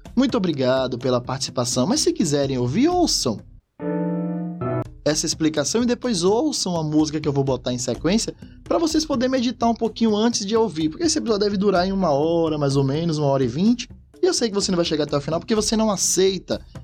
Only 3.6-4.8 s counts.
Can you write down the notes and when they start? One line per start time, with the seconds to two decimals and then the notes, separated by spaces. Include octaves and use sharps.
3.80 F3 D4 D#4 A4 B4
4.61 G#1 B2 D#4 F4 E5 E6